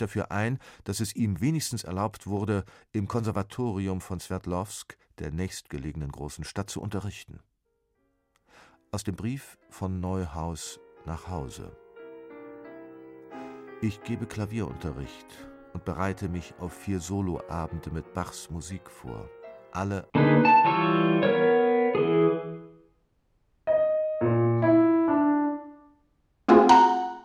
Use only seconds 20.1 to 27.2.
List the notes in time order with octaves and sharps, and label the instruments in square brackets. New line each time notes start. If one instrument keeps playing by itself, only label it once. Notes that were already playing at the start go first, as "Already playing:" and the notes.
[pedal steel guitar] D3 A#3 D#4 G#4 B4
A5
E3 G3 F4 C#5 E6
B3 A#4 C#5
E3 G#4
[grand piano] D#5
A#2
E4
D4
[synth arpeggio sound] A3 C4 F4 F#4 G#4
F#5 A#5 F#6